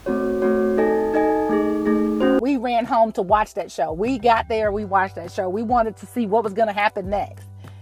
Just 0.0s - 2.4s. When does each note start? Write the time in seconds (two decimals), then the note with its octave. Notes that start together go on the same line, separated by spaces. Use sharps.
0.06 A3 C4 F#4 C#5
0.42 A3 C4 F#4 C#5
0.77 D#4 A4 D#5 G#5
1.14 D#4 A4 D#5 G#5
1.49 A3 D#4 G#4
1.86 A3 D#4 G#4
2.20 C#4 F#4 C5